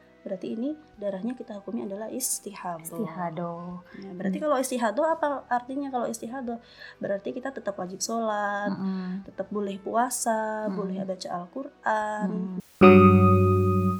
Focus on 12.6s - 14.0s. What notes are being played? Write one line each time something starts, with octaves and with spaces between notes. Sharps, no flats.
G2 F#3 D#6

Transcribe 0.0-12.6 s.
berarti ini darahnya kita hukumi adalah istihado. Istihado. Ya, berarti hmm. kalau istihado apa artinya kalau istihado? Berarti kita tetap wajib sholat, hmm. tetap boleh puasa, hmm. boleh baca Al-Quran hmm.